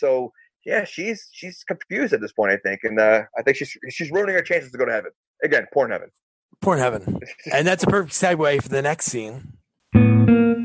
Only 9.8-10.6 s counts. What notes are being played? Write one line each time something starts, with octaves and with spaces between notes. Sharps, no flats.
A2 B3
A#3